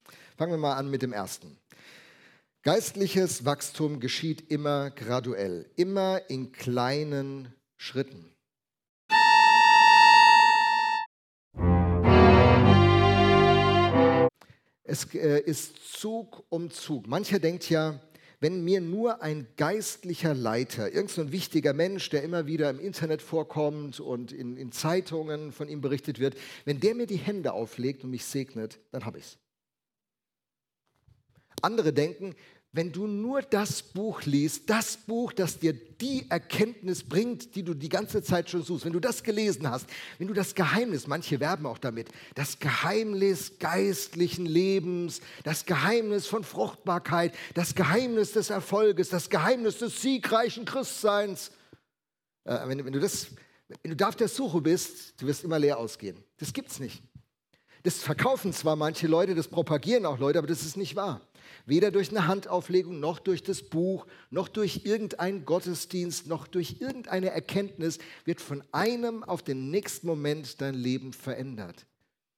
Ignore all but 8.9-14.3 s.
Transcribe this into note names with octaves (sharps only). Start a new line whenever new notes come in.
A5 A#5
B1 F2
E2 G2 B2 A#3
G1 F4 G4
C3 E3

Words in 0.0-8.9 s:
Fangen wir mal an mit dem ersten. Geistliches Wachstum geschieht immer graduell, immer in kleinen Schritten.